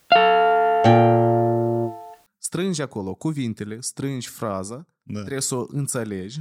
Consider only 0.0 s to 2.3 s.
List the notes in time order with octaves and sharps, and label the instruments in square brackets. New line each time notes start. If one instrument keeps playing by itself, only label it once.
[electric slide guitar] A4 F5
[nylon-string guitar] A#2 G5